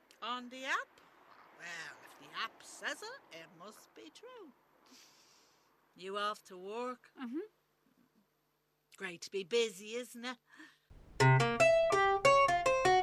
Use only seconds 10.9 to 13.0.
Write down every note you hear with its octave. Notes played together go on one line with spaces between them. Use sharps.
C3
A#3
E5
G4
C#5
F4
C5
F#4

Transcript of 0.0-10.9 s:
On the app? Well, if the app says it, it must be true. You off to work? Mhm. Great to be busy, isn't it?